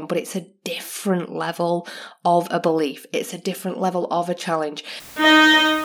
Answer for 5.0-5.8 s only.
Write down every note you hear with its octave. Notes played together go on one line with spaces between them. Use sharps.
D#4 D#5